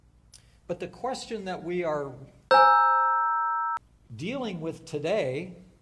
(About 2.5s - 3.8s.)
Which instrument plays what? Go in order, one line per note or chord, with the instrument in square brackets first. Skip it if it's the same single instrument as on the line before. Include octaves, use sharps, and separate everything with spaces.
[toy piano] C5 G#5 [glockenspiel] A#5 E6 G6